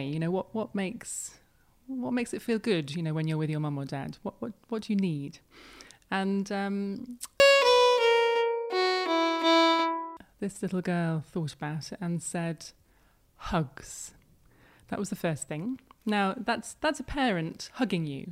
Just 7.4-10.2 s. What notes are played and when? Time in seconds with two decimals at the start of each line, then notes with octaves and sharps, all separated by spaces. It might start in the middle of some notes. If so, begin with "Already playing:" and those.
Already playing: C#5
7.64 B4
8.00 A#4
8.72 F#4
9.08 E4
9.43 E4